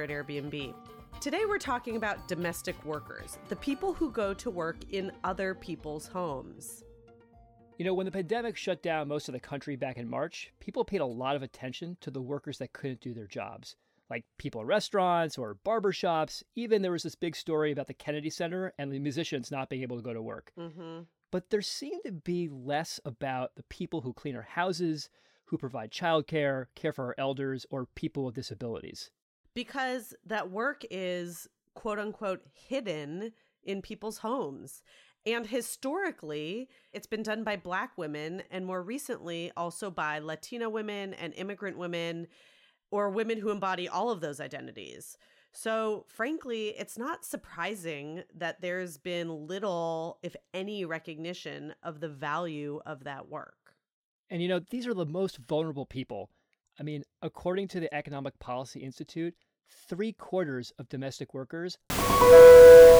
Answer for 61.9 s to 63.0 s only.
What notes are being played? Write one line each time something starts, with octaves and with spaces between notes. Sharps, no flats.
C#6
C#6
B4
E5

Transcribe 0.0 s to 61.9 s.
at Airbnb. Today, we're talking about domestic workers, the people who go to work in other people's homes. You know, when the pandemic shut down most of the country back in March, people paid a lot of attention to the workers that couldn't do their jobs like people in restaurants or barbershops. Even there was this big story about the Kennedy Center and the musicians not being able to go to work. Mm-hmm. But there seemed to be less about the people who clean our houses, who provide childcare, care for our elders, or people with disabilities. Because that work is quote unquote hidden in people's homes. And historically, it's been done by Black women, and more recently, also by Latina women and immigrant women or women who embody all of those identities. So, frankly, it's not surprising that there's been little, if any, recognition of the value of that work. And you know, these are the most vulnerable people. I mean, according to the Economic Policy Institute, three quarters of domestic workers